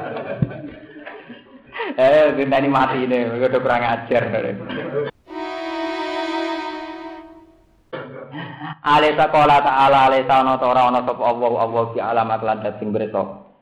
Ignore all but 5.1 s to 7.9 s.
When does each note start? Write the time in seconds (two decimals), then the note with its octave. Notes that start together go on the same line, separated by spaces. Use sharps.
5.28 D#4 E4 F#4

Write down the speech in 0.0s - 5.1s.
eh, kita ini mati ini, udah kurang ajar.